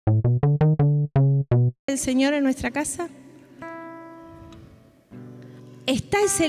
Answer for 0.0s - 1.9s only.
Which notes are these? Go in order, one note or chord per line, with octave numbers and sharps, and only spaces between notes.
A2
B2
D3
D#3
D3
C#3
B2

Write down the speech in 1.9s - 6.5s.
el Señor en nuestra casa? ¿Está ese